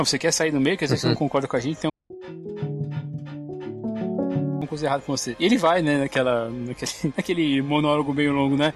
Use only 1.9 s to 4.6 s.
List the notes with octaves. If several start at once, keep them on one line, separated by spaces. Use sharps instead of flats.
F#4
E3
G#3
D3
D3
D3
D3
D4
F#4
A2
A3
F#3
C#4
D3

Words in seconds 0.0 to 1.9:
Você quer sair no meio, quer dizer que você não concorda com a gente, tem